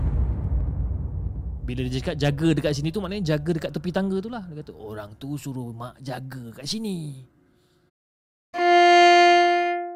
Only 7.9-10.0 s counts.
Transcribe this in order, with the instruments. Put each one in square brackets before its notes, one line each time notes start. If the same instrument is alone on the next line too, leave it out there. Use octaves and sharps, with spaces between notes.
[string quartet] F4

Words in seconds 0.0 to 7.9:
Bila dia cakap jaga dekat sini tu maknanya jaga dekat tepi tangga tu lah. Dia kata orang tu suruh mak jaga kat sini.